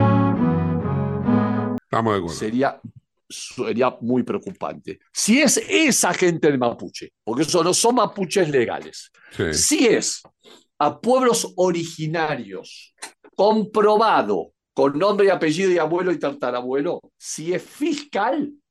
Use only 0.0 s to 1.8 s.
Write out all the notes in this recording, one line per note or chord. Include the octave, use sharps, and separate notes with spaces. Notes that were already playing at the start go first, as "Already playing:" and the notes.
Already playing: A2 F#3 C#4
F#2 E3 B3
F#2 C#3 G#3
A2 G#3 B3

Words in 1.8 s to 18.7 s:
Estamos de acuerdo. Sería sería muy preocupante. Si es esa gente del mapuche, porque eso no son mapuches legales, si es a pueblos originarios, comprobado con nombre y apellido y abuelo y tartarabuelo, si es fiscal,